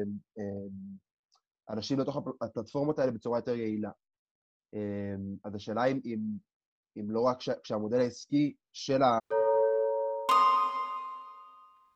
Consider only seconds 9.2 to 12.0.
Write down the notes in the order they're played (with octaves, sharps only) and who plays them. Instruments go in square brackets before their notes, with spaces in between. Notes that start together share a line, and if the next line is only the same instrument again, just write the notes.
[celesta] A4 C#5 A#5
[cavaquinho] C6 D#6 [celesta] F7